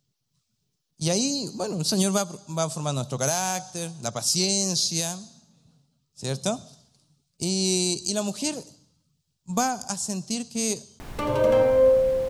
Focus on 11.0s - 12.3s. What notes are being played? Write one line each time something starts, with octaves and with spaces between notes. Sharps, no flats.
D4
C3
D#4
A#3
C4